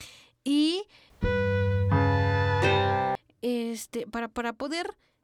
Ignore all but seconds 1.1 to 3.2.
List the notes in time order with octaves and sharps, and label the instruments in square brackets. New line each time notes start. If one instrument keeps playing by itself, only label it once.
[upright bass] E2 G2 [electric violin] B4
[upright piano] C#3 [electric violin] B4 A5
[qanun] C3 G3 C5